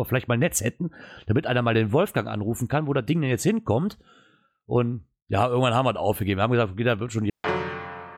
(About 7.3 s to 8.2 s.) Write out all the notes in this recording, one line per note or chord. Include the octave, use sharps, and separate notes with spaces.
F2 D3 F#3